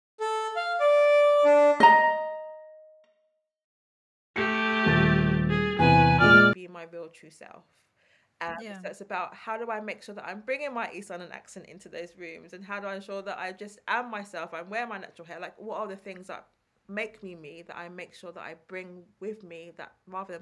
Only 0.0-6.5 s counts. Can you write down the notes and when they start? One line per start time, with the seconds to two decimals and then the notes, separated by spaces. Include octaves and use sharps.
0.20 A4
0.56 F5
0.80 D5
1.45 D4
1.80 D#5 A#5
4.36 A3 G4 C#7
4.86 D#1 A6
5.49 G#4
5.79 E2 C3 B4 G#5
6.20 A#2 G#3 D5 F6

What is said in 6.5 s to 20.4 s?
be my real true self. Um, Yeah. So it's about how do I make sure that I'm bringing my East London accent into those rooms, and how do I ensure that I just am myself, I wear my natural hair. Like what are the things that make me me that I make sure that I bring with me that rather than